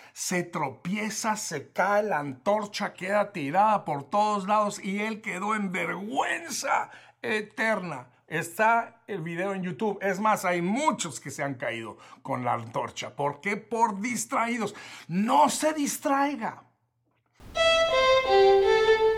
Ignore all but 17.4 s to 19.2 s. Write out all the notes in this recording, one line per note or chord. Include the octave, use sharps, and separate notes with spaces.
E5
C5
G4
A4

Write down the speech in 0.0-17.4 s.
se tropieza, se cae, la antorcha queda tirada por todos lados y él quedó en vergüenza eterna. Está el video en YouTube. Es más, hay muchos que se han caído con la antorcha. ¿Por qué? Por distraídos. No se distraiga.